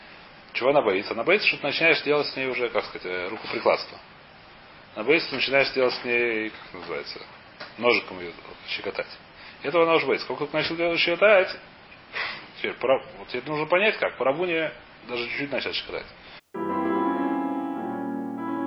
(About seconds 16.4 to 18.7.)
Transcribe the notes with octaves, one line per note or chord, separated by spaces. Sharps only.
G2 E3 G3 A#3 E4 G4
C4 E4
E4 G4
C#4 F4
C#4
C4
A#2 G3 A#3 C#4
E4
C#4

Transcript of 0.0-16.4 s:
Чего она боится? Она боится, что ты начинаешь делать с ней уже, как сказать, э, рукоприкладство. Она боится, что ты начинаешь делать с ней, как называется, ножиком ее щекотать. Этого она уже боится. Сколько ты начал делать щекотать, теперь, вот тебе нужно понять как. По рабуне даже чуть-чуть начать щекотать.